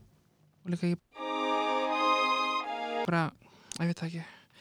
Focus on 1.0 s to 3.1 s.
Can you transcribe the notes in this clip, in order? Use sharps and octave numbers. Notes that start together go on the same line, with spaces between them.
C4 D#4 G#4 A#5 D6
C6 D#6
A#3 D#4 G#4 F5 G#5